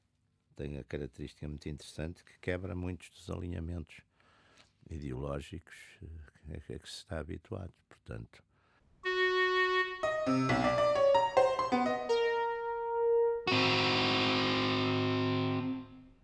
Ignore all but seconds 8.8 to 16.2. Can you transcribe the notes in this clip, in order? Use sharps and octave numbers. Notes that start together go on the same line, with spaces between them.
F#4
D#5
C3
B1
D5
D5
C#5
A#5
C5
C6
B3
D#5
A#4
C4 F#4